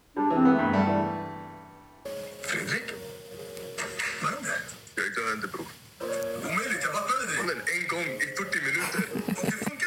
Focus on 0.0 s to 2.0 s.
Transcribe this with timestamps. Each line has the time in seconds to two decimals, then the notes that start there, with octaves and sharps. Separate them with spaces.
0.16 G3 D4
0.30 E3
0.36 C4
0.45 B3
0.54 G2 A3
0.72 G3 A3
0.87 E3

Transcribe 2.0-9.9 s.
Fredrik? Det? Jag är döende bror. Omöjligt, jag vattnade dig. En gång i 40 minuter.